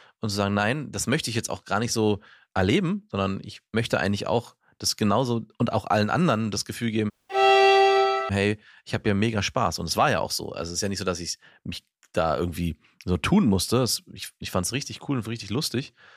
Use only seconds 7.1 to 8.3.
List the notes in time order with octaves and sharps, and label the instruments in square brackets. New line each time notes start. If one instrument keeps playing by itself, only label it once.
[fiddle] G4 E5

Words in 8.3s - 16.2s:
hey, ich habe ja mega Spaß. Und es war ja auch so. Also es ist ja nicht so, dass ich mich da irgendwie so tun musste. Es, ich ich fand es richtig cool und richtig lustig.